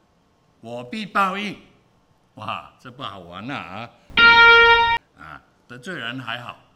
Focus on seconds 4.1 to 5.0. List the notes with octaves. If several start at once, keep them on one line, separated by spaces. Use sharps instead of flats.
A#4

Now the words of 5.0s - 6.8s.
啊！得罪人还好，